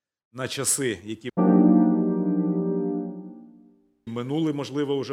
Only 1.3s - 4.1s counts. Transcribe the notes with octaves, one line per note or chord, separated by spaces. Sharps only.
F3 F#3 A#3 D4 D#4 G4